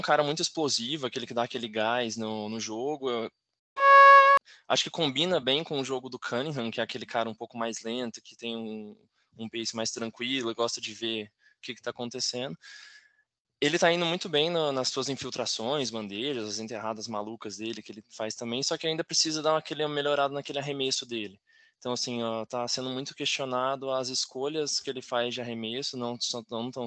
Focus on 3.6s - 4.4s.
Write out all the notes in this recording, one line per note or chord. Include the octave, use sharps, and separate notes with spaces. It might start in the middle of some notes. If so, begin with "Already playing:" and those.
C#5